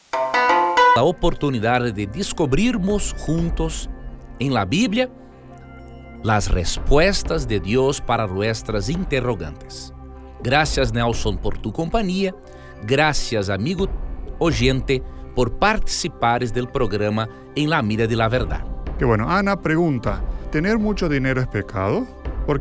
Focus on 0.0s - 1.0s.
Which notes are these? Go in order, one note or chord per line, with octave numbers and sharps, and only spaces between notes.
C3
B3
F3
B4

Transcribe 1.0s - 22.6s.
a oportunidade de descobrirmos juntos em la Bíblia las respostas de Deus para nuestras interrogantes. Gracias, Nelson, por tu companhia. Gracias, amigo oyente, por participares del programa En la Mira de la Verdad. Qué bueno. Ana pregunta, ¿tener mucho dinero es pecado? ¿Por